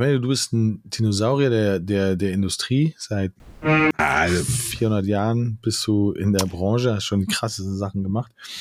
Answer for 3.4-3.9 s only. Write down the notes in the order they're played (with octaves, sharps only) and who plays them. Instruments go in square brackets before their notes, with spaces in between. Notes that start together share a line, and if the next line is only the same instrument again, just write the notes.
[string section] D#3